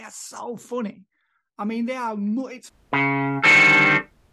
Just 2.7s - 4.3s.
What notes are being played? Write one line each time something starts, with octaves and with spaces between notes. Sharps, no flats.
C#3
D3 D#3 G3 C4 A4